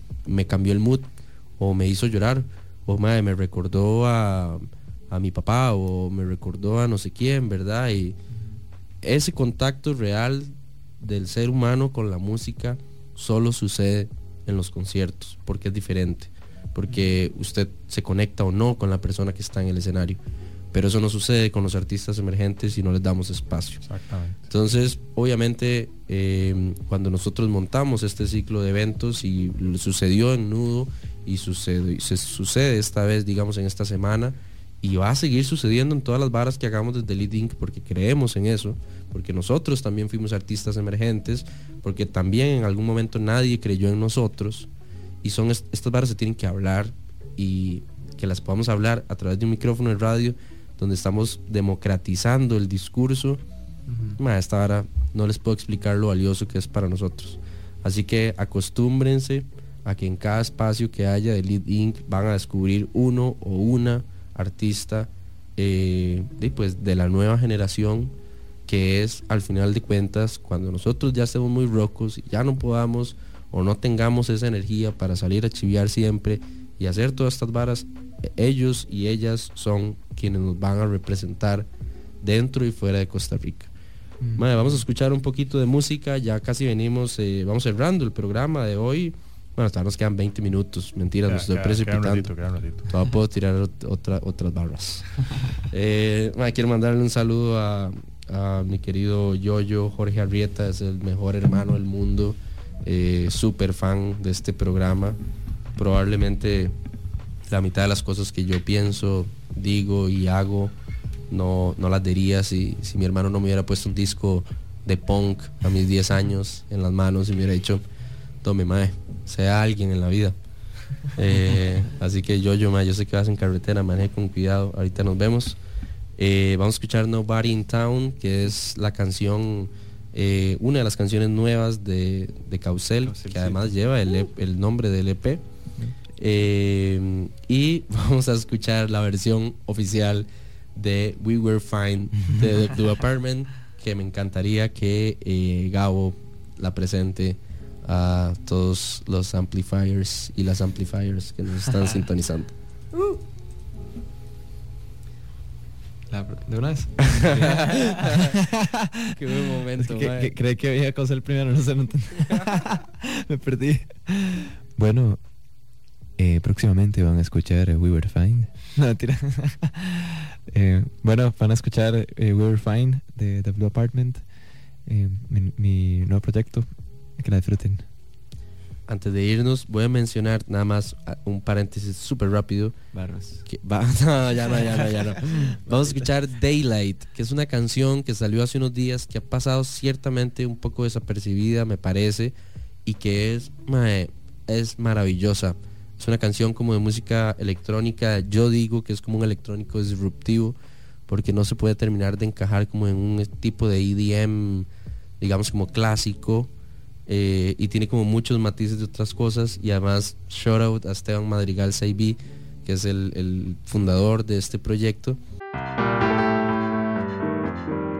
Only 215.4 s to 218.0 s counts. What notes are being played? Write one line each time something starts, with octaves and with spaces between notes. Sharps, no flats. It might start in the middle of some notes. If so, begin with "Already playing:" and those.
Already playing: G4
C2
A#2 G3
A2 G4
A4
G4
A3
A2
A3
G2
D#3 A3
F2
D#3 G3